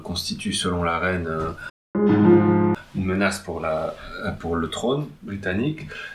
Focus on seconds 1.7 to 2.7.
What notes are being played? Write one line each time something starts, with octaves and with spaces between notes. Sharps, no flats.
G#3
G#2
F3